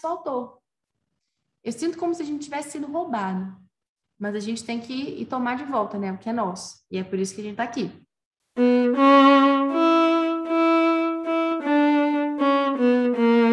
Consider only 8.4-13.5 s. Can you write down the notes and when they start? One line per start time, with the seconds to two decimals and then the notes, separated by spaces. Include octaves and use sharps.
8.58 B3
8.96 C#4
9.72 E4
10.48 E4
11.25 E4
11.63 D4
12.40 C#4
12.78 B3
13.16 A#3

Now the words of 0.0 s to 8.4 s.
o autor. Eu sinto como se a gente tivesse sido roubado. Mas a gente tem que ir tomar de volta, né? O que é nosso. E é por isso que a gente está aqui.